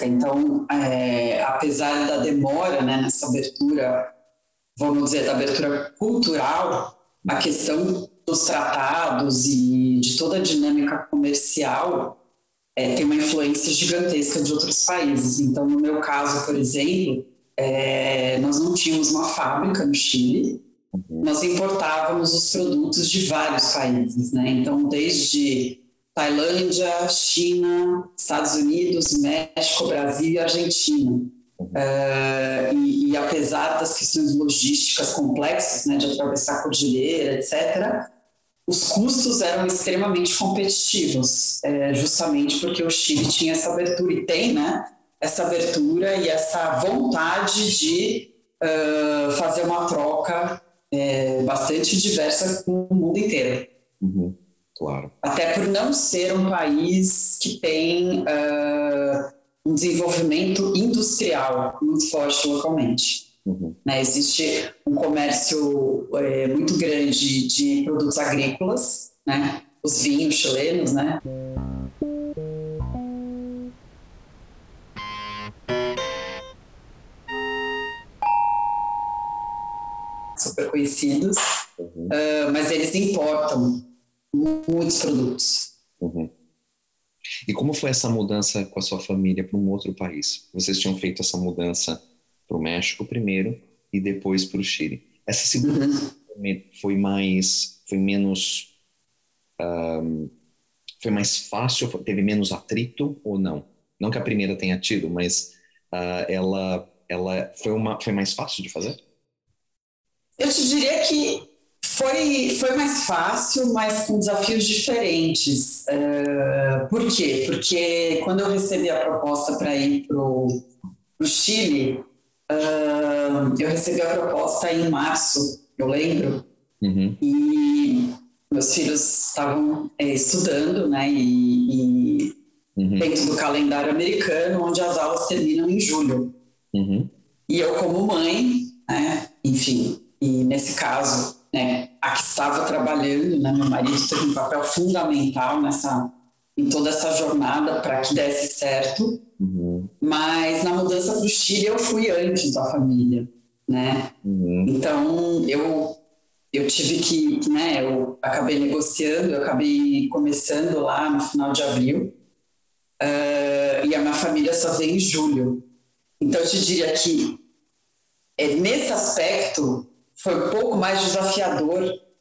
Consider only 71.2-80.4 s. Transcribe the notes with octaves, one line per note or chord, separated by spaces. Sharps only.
C3
C2
D4
D#3
B1
B3
G#2 C6
D#2 B2 B5
A#4 C5 E5
C4 G#4 A#5
G#5 A#5